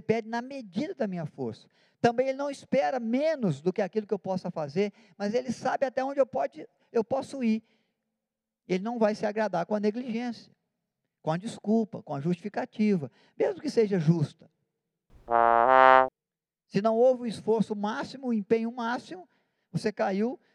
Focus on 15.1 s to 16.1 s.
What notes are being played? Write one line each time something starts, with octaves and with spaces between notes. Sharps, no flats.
A#2
C3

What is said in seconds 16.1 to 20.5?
Se não houve o esforço máximo, o empenho máximo, você caiu